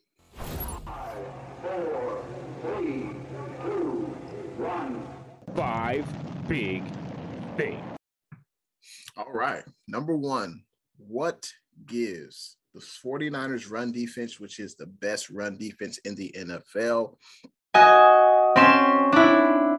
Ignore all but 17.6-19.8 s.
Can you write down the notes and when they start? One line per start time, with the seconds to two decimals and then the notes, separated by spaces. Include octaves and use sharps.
17.74 F#4 D#5 G#5
18.56 C4 C#4 C6 E7
19.12 D4 E4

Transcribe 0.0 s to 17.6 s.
Five, four, three, two, one. Five big things. All right. Number one, what gives the 49ers run defense, which is the best run defense in the NFL?